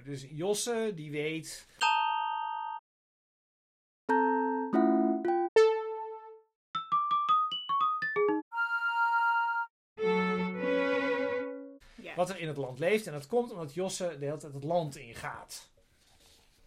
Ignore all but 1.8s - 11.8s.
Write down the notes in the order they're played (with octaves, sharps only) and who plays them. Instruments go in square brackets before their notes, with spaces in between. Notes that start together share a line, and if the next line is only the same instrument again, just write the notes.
[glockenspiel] A5 A#5 D#6 G6 F7 G7
[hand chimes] C4 A4 A5 A#5 G6
A3 C#4 E4 F4 E5 F#5
F4 G5
[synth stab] A4
[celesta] E6
D6
D6
D#6
F#7
C#6
D#6
A6
G#4
D#4
[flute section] A#5 F6
[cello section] F#3 A4
C#4 B4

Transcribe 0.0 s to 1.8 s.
Dus Josse, die weet